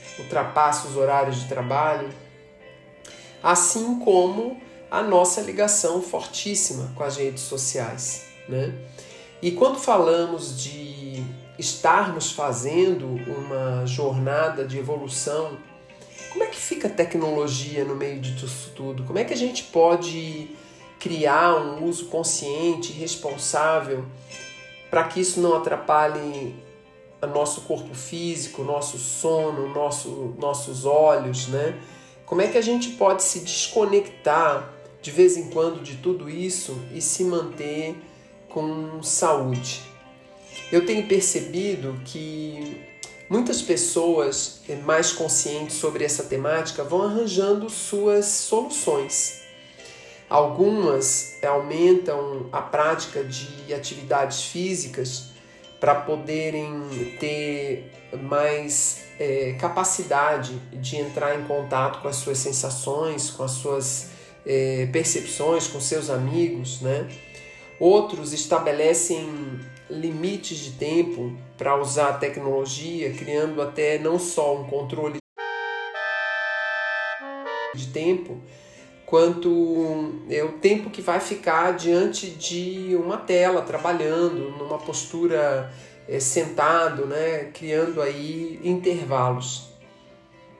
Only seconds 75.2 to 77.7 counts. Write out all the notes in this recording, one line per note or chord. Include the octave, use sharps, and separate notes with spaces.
G#4 A#4 G5
D#5 E5 G5 A5
C#4
A#4 B4 D5